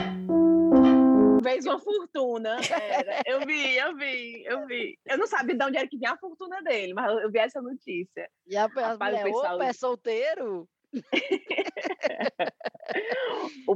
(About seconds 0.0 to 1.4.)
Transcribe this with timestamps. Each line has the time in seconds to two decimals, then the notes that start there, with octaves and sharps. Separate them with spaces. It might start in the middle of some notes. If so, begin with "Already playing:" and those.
Already playing: F#3
0.29 E4
0.72 C4
1.14 G#3